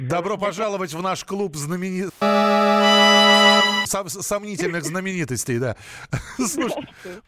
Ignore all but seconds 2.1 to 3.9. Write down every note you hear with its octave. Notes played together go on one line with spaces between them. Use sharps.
G#3 D5 E5
B5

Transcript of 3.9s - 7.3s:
сомнительных знаменитостей, да. Слушай,